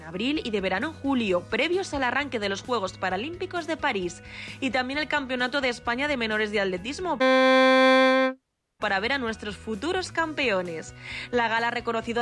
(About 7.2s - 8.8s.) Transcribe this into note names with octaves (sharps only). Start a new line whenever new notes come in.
C4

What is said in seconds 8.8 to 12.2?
para ver a nuestros futuros campeones. La gala ha reconocido